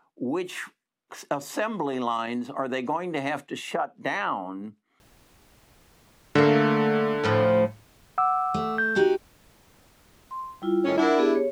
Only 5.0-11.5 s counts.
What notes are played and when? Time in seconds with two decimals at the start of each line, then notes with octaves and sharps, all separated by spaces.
6.35 D3 A3 A#3
7.24 D2 A2 F3
8.18 F#5 D6 E6
8.54 A3
8.78 G6
8.96 D#4 F#4 G4
10.31 C6
10.62 G3 E4 F4
10.85 A2 D#3 C#4
10.98 D4 E4 A#4 F#5
11.18 B3 G4 G#4
11.35 C#5